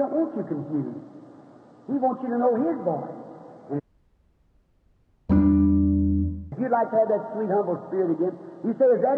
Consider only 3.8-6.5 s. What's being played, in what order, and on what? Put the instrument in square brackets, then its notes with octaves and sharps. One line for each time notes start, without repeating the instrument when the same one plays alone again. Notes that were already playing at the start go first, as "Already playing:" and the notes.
[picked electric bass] E2 G3 C4 D4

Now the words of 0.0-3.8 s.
don't want you confused. He wants you to know His voice. And